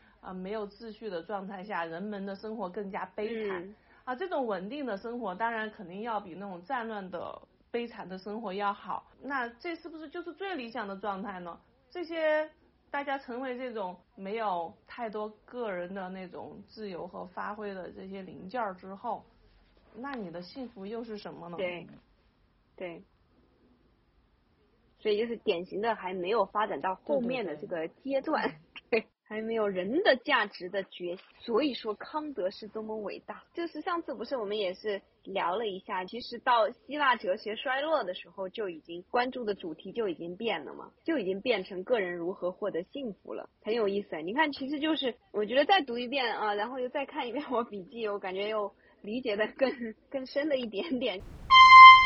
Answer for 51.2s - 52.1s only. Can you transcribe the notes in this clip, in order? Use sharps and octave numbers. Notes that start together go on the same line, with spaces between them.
C6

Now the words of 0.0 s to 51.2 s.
啊，没有秩序的状态下，人们的生活更加悲惨。啊，这种稳定的生活当然肯定要比那种战乱的。悲惨的生活要好，那这是不是就是最理想的状态呢？这些大家成为这种没有太多个人的那种自由和发挥的这些零件之后，那你的幸福又是什么呢？对，对，所以就是典型的还没有发展到后面的这个阶段。对还没有人的价值的觉醒，所以说康德是多么伟大。就是上次不是我们也是聊了一下，其实到希腊哲学衰落的时候，就已经关注的主题就已经变了嘛，就已经变成个人如何获得幸福了，很有意思。你看，其实就是我觉得再读一遍啊，然后又再看一遍我笔记，我感觉又理解的更更深了一点点。